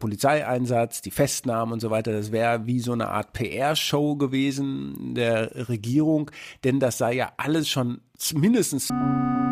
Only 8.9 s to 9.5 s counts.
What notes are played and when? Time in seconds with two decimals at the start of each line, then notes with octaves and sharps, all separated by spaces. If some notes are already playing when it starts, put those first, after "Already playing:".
Already playing: C#3 B3
9.01 C#3
9.35 C#3